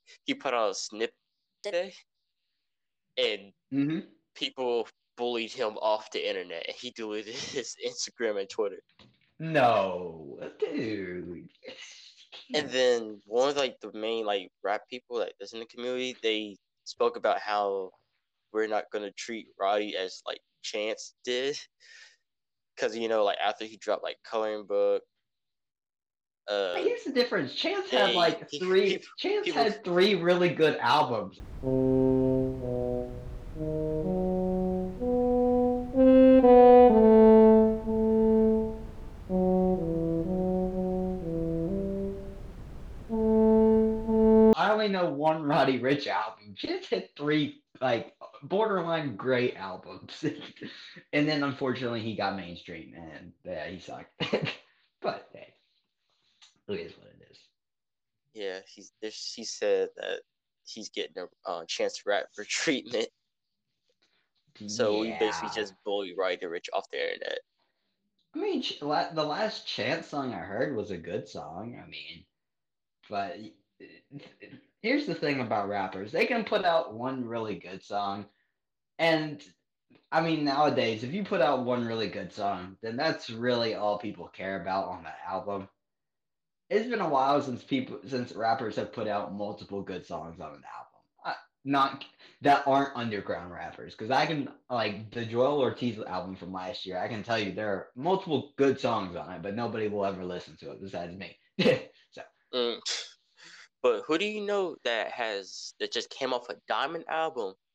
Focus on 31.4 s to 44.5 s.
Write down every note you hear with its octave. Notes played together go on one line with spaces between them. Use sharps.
C3
B2
D#3
F#3
B3
C4
B3
A3
A3
F#3
E3
F#3
F#3
E3
G3
A3
A3